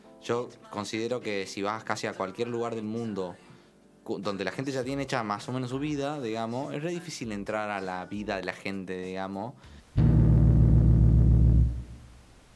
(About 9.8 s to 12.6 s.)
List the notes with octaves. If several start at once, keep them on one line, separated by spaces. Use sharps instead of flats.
B1 A#2 D#3